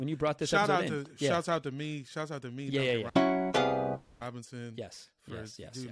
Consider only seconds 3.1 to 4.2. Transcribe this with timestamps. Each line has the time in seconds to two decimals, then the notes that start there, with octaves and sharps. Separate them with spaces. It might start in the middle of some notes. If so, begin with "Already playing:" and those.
3.16 F#3 C#4 E4 F#4
3.54 C2 B3 G4 G#4 F5